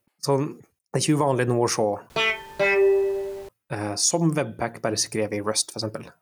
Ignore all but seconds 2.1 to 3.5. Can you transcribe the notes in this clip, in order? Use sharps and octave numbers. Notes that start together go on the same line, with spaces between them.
A3
G3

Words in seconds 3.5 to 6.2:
eh, som Webpack bare skrev i Rust, f.eks.